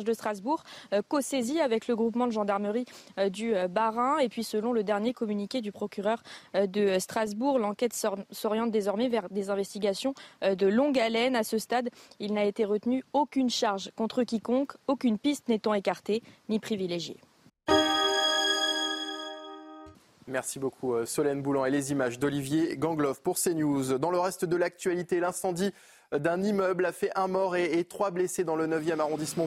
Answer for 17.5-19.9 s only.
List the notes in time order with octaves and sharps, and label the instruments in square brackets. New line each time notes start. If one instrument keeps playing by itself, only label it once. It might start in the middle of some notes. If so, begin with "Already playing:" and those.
[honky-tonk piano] D#4 G4 [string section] G#6